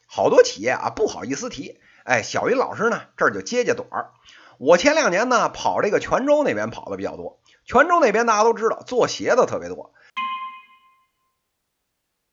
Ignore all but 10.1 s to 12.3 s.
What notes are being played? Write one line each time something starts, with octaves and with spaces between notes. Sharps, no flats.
C6 C7 D#7 F#7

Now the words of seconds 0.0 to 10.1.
好多企业啊，不好意思提。哎，小云老师呢？这儿就接接短儿。我前两年呢跑这个泉州那边跑的比较多。泉州那边大家都知道，做鞋的特别多。